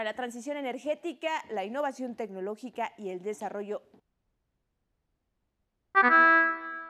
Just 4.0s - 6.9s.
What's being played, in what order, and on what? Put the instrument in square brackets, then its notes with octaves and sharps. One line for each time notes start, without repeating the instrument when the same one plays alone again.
[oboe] G4
B3
E4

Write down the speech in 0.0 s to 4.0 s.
la transición energética, la innovación tecnológica y el desarrollo